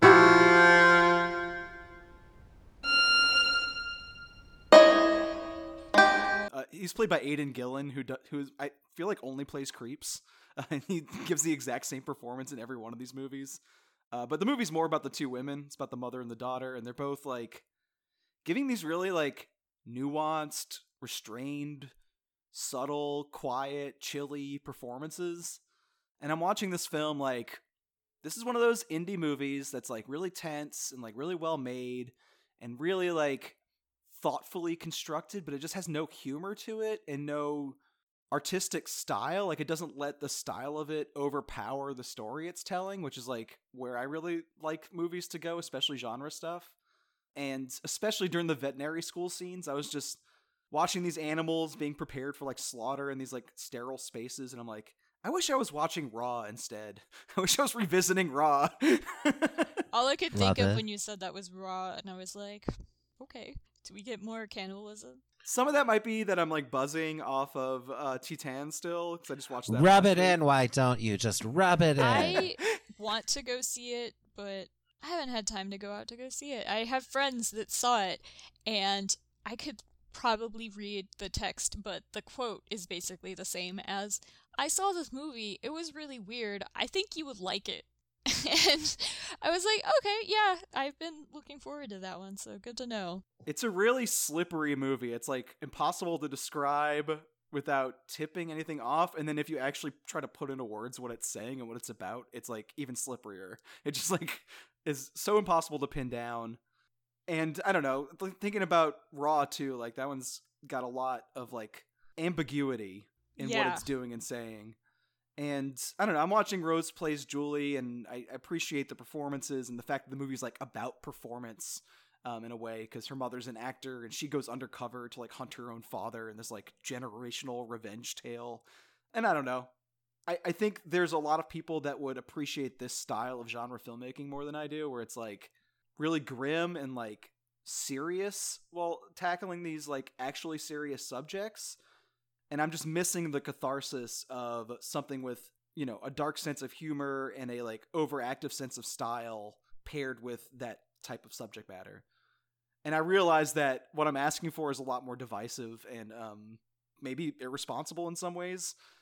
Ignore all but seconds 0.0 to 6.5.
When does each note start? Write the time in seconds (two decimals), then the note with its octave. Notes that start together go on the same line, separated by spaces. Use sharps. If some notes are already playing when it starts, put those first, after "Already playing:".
0.02 F3 E4 F#4 G4
2.85 F6
4.72 E4 C#5 D#5
5.94 G#3 G4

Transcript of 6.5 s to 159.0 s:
Uh, he's played by Aidan Gillen, who do, who is, I feel like only plays creeps. Uh, he gives the exact same performance in every one of these movies. Uh, but the movie's more about the two women. It's about the mother and the daughter, and they're both like giving these really like nuanced, restrained, subtle, quiet, chilly performances. And I'm watching this film like this is one of those indie movies that's like really tense and like really well made and really like thoughtfully constructed, but it just has no humor to it and no artistic style. Like it doesn't let the style of it overpower the story it's telling, which is like where I really like movies to go, especially genre stuff. And especially during the veterinary school scenes, I was just watching these animals being prepared for like slaughter in these like sterile spaces, and I'm like, I wish I was watching Raw instead. I wish I was revisiting Raw. All I could Love think of it. when you said that was raw, and I was like, okay, do we get more cannibalism? Some of that might be that I'm like buzzing off of uh, Titane still because I just watched that. Rub last it week. in, why don't you? Just rub it in. I want to go see it, but I haven't had time to go out to go see it. I have friends that saw it, and I could probably read the text, but the quote is basically the same as I saw this movie. It was really weird. I think you would like it. and I was like, okay, yeah, I've been looking forward to that one, so good to know. It's a really slippery movie. It's like impossible to describe without tipping anything off. And then if you actually try to put into words what it's saying and what it's about, it's like even slipperier. It just like is so impossible to pin down. And I don't know, th- thinking about Raw too, like that one's got a lot of like ambiguity in what it's doing and saying. And I don't know, I'm watching Rose plays Julie and I appreciate the performances and the fact that the movie's like about performance um, in a way because her mother's an actor and she goes undercover to like hunt her own father in this like generational revenge tale. And I don't know. I, I think there's a lot of people that would appreciate this style of genre filmmaking more than I do, where it's like really grim and like serious while tackling these like actually serious subjects. And I'm just missing the catharsis of something with, you know, a dark sense of humor and a like overactive sense of style paired with that type of subject matter. And I realize that what I'm asking for is a lot more divisive and um, maybe irresponsible in some ways.